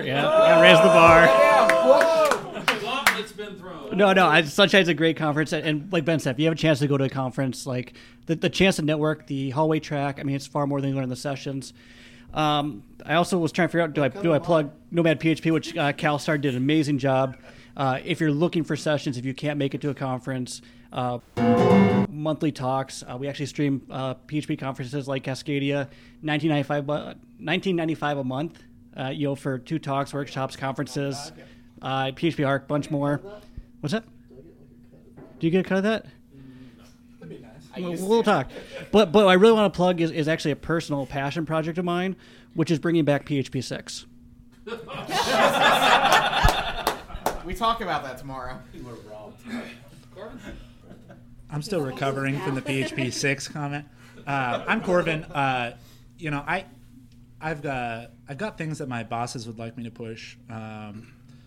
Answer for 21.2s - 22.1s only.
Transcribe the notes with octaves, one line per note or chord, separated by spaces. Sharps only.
A#2 D3 B3
B2 F3 G#4 C5 F#5
A2 C#3 G3
B2 D3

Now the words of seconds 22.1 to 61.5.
monthly talks. Uh, we actually stream uh, PHP conferences like Cascadia, 1995, bu- 1995 a month. Uh, you know, for two talks, workshops, conferences, uh, PHP Arc, bunch more. What's that? Do you get a cut of that? We'll, we'll talk. But but what I really want to plug is, is actually a personal passion project of mine, which is bringing back PHP 6. we talk about that tomorrow. I'm still recovering from the PHP six comment. Uh, I'm Corbin. Uh, you know, I, I've got I've got things that my bosses would like me to push, um,